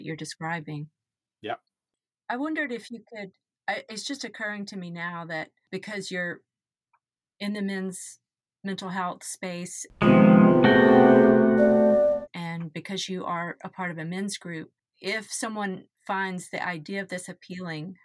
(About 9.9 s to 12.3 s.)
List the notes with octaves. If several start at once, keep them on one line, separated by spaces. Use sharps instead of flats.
C3 D#3 F3 G#3 B3 F4
A3 F#4 G#4 G5
D5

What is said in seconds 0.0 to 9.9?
you're describing. Yeah. I wondered if you could, I, it's just occurring to me now that because you're in the men's mental health space